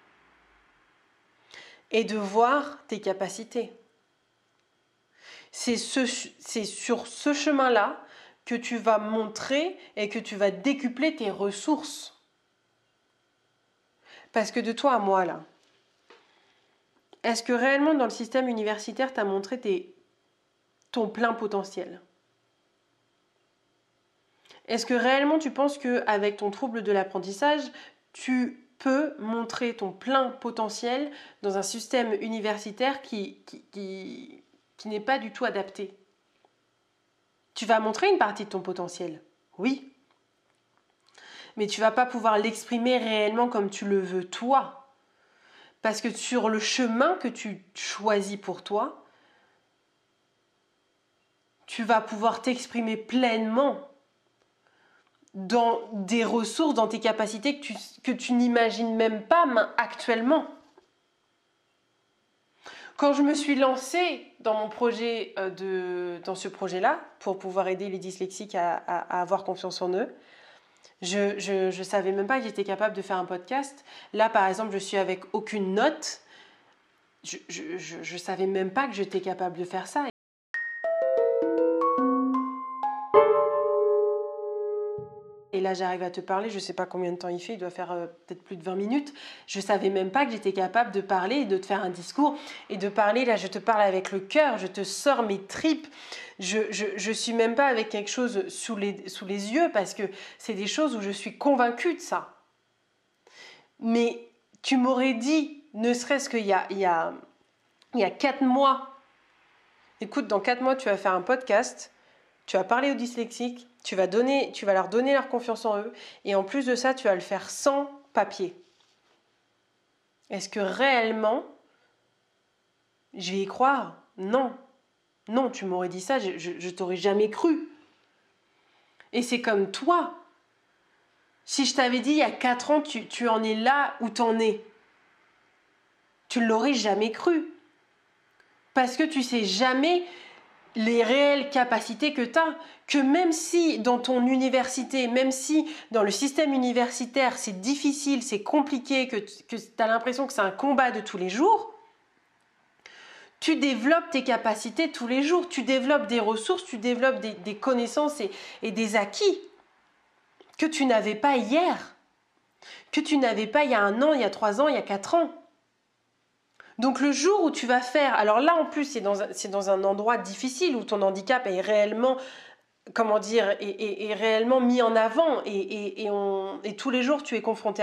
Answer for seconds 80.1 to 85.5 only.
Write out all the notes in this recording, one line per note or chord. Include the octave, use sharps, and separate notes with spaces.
A#6
E5
C5
A#4
E4
B4
C#6
C4
C6
G#5
G#4 A4 D5 C6